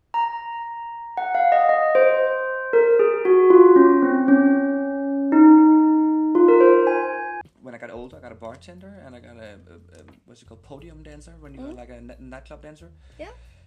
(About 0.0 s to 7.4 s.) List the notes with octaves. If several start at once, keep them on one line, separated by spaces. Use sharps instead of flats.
A#5
F#5
F5
D#5
D#5
C5
A#4
G#4
F#4
F4
C#4
C4
C#4
D#4
F4
A#4
C5
G#5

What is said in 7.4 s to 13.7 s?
when I got older, I got a bartender, and I got a, a, a what's it called, podium dancer. When you got like a n- nightclub dancer. Yeah.